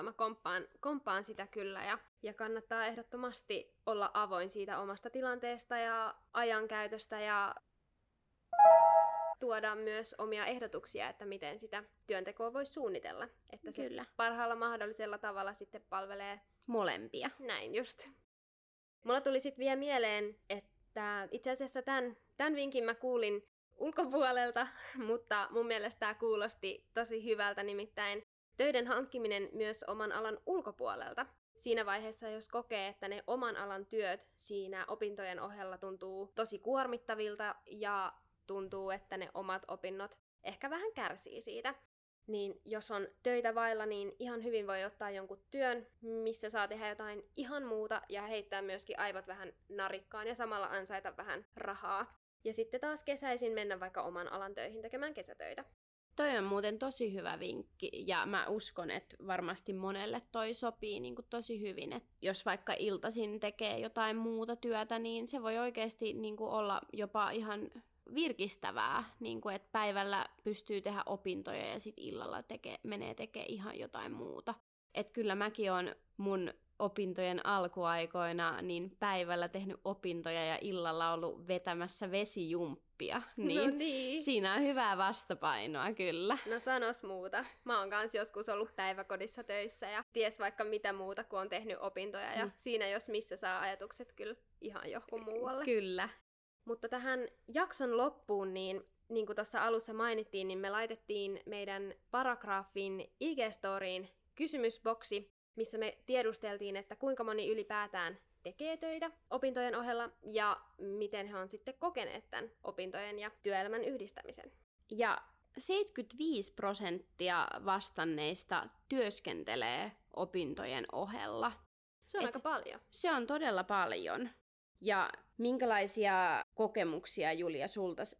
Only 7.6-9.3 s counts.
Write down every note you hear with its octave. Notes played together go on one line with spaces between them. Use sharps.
F5
G#5
E5
A#5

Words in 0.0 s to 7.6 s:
Mä komppaan, komppaan sitä kyllä ja, ja kannattaa ehdottomasti olla avoin siitä omasta tilanteesta ja ajankäytöstä ja